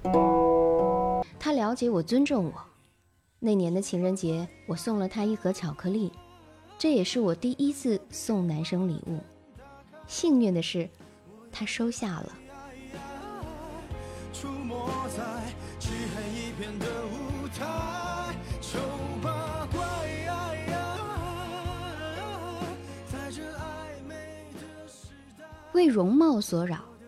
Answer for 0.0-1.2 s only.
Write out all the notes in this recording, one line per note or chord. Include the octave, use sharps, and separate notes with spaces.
F#3
E3
F#3